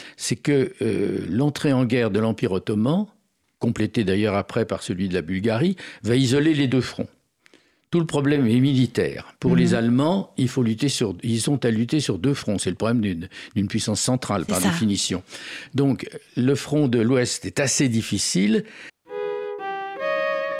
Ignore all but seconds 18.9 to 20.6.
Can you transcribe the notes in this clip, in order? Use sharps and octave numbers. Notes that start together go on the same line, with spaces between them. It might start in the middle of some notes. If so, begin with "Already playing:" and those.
G#4 B4
G4
C#5 D#5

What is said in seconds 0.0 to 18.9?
c'est que euh, l'entrée en guerre de l'Empire ottoman, complétée d'ailleurs après par celui de la Bulgarie, va isoler les deux fronts. Tout le problème est militaire. Pour les mhm. Allemands, il faut lutter sur, ils ont à lutter sur deux fronts. C'est le problème d'une puissance centrale, par définition. Donc, le front de l'Ouest est assez difficile